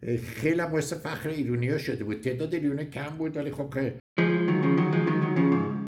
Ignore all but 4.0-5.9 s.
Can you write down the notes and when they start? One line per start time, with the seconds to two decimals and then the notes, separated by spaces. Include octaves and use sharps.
4.18 F3 G#3
4.48 D#3 F#3
4.63 C#3 F3
4.77 D#3 F#3
4.93 F3 G#3
5.07 D#3 F#3
5.22 D#3 F#3
5.36 C#3 F3
5.52 G#2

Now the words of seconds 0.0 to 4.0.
خیلی باعث فخر ایرونیا شده بود. تعداد ایرونی کم بود ولی خب